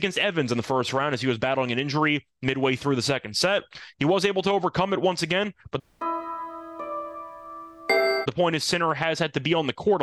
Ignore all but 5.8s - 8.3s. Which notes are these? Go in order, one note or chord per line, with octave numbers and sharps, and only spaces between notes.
E4 D#5
D5
G4 E5 C7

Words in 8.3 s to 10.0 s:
the point is, Sinner has had to be on the court